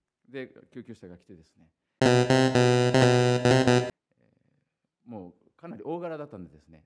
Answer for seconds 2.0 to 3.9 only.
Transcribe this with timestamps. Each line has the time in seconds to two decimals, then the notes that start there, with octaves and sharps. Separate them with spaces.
2.01 C3
2.05 B2
2.30 C3
2.55 B2
2.94 C3
3.02 B2
3.44 B2
3.51 C3
3.67 B2